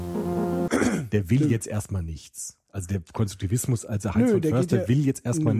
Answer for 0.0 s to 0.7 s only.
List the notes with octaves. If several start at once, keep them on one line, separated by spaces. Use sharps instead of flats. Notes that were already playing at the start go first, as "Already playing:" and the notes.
Already playing: F2
G#3 A#3
F3
G#3 A#3
C4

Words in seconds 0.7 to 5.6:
der will jetzt erstmal nichts. Also der Konstruktivismus, also Heinz Nö, von der Förster ja- will jetzt erstmal Nö.